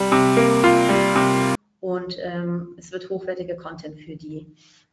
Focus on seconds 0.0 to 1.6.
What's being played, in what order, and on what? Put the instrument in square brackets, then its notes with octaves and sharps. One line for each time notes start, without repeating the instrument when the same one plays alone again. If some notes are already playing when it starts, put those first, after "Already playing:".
Already playing: [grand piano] C3 G3
C3
A#3
F4
G3
C3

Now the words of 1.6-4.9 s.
und es wird hochwertiger Content für die